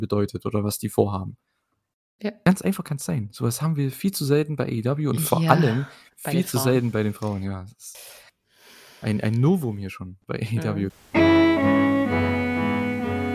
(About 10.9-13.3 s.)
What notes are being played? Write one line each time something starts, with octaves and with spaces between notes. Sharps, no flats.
F#2 C#3 E3 E4
G#2 E3 C#4
F#2 C#3 E3 B3
G#2 E3
F#2 C#3 B3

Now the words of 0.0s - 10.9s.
bedeutet oder was die vorhaben. Ja. Ganz einfach kann es sein. So was haben wir viel zu selten bei AEW und vor Ja, allem viel zu selten bei den Frauen, ja. Das ist ein ein Novum hier schon bei AEW, Mhm.